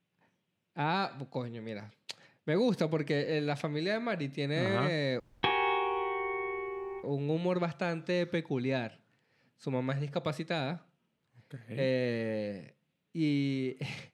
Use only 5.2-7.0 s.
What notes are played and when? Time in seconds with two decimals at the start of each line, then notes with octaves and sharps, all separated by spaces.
5.44 F#4 G4 A#4 G#5